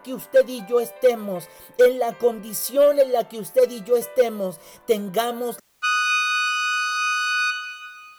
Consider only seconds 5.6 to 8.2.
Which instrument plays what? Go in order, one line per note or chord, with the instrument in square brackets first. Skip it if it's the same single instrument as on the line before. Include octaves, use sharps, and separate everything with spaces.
[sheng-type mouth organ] D#6 F#6